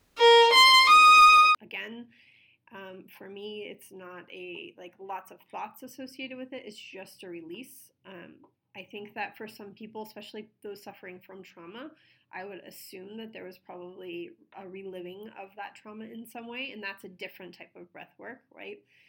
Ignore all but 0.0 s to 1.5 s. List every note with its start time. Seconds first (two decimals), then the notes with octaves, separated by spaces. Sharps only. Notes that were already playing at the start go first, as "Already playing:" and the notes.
0.18 A#4
0.52 C6
0.90 D#6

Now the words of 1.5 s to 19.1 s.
Again, um, for me, it's not a like lots of thoughts associated with it, it's just a release. Um, I think that for some people, especially those suffering from trauma, I would assume that there was probably a reliving of that trauma in some way, and that's a different type of breath work, right?